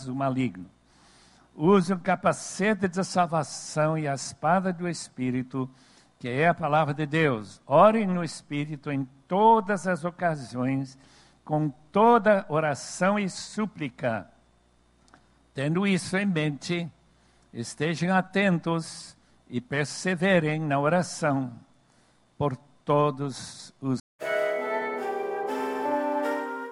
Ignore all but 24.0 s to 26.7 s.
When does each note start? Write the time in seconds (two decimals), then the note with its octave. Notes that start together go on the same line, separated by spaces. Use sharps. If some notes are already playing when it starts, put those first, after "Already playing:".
24.22 C#2 D#5 E5 F#5
24.57 B3 A4
25.00 G4 G5
25.47 C4 G4 A5
25.85 D4
26.23 A#4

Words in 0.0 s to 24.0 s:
do maligno. Use o capacete de salvação e a espada do Espírito, que é a palavra de Deus. Orem no Espírito em todas as ocasiões, com toda oração e súplica. Tendo isso em mente, estejam atentos e perseverem na oração por todos os